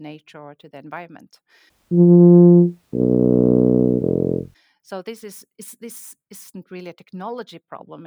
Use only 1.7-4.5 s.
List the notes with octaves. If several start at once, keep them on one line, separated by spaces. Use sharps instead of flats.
F3
B1
F1